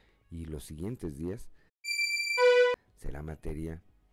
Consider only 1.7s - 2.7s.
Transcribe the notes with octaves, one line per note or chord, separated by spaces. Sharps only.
D7
B4